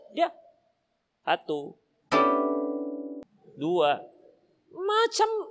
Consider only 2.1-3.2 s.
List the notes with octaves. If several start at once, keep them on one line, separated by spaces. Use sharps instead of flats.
B3 C#4 D4 E4 G4 A4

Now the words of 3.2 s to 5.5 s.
dua, macam